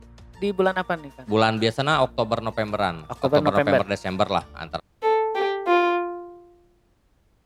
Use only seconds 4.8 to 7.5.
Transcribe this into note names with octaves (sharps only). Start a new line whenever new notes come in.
A4
G4
F4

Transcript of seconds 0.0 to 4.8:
di bulan apa nih kan Bulan biasanya Oktober Novemberan. Oktober, November. Desember lah antara